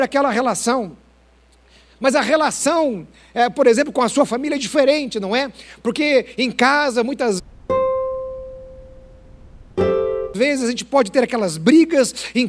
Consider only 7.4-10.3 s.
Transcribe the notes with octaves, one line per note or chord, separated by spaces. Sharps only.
C5
G4 A4 C5 E5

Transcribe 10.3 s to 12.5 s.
vezes, a gente pode ter aquelas brigas, em